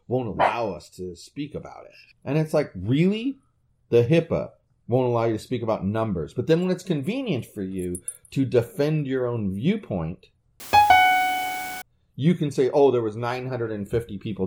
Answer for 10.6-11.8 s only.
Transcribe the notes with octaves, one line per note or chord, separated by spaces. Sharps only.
G#5
F#5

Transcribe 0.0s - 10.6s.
won't allow us to speak about it. And it's like, really? The HIPAA won't allow you to speak about numbers. But then when it's convenient for you to defend your own viewpoint,